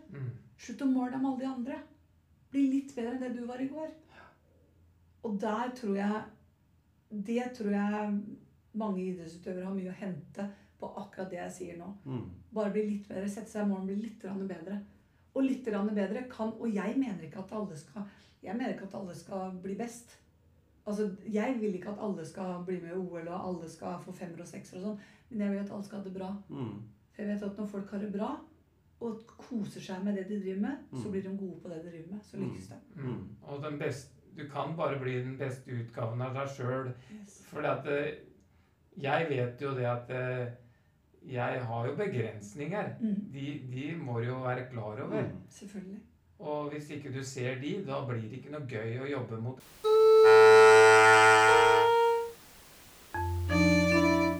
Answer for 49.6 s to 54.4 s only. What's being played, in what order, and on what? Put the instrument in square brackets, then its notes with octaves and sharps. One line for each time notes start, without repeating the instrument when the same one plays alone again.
[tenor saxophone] A4
[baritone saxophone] A2
[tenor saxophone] A#4
[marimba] F2
[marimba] F3 D#4 [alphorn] D4 [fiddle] D5
[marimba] D4 [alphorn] E4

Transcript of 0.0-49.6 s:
Mm. Slutt å måle deg med alle de andre. Bli litt bedre enn det du var i går. Og der tror jeg Det tror jeg mange idrettsutøvere har mye å hente på akkurat det jeg sier nå. Mm. Bare bli litt bedre, sette seg i morgen, bli litt bedre. Og litt bedre kan Og jeg mener ikke at alle skal Jeg mener ikke at alle skal bli best. Altså, Jeg vil ikke at alle skal bli med i OL, og alle skal få femmer og sekser og sånn. Men jeg vil at alle skal ha det bra. Mm. For jeg vet at når folk har det bra, og koser seg med det de driver med, så Mm. blir de gode på det de driver med. Så lykkes de. Mm. Og den beste, du kan bare bli den beste utgaven av deg sjøl. For eh, jeg vet jo det at eh, jeg har jo begrensninger. Mm. De, de må jo være klar over. Mm. Selvfølgelig. Og hvis ikke du ser de, da blir det ikke noe gøy å jobbe mot